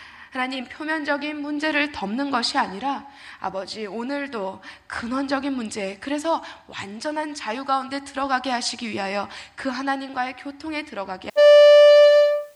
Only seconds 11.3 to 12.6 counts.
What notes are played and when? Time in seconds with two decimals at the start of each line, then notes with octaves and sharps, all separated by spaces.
11.38 D5